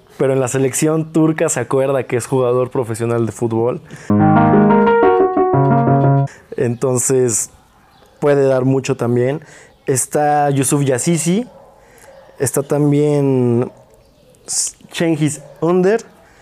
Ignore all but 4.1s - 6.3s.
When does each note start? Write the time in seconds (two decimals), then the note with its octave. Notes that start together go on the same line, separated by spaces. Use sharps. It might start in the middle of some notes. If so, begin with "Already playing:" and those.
Already playing: G#2
4.20 D#3
4.36 A#3
4.53 G#3
4.70 A#4
4.86 A#4
5.03 F#4
5.20 F#4
5.37 F#4
5.53 C#3
5.70 A#3
5.87 C#3
6.04 C#3